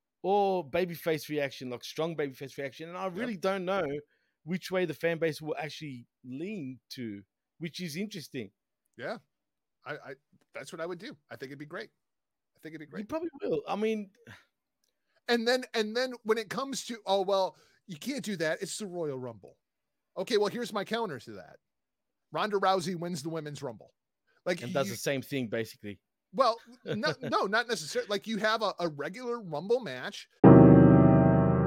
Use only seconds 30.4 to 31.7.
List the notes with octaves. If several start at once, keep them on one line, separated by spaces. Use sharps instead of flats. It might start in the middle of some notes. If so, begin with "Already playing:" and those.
E2 C3 D#3 F#3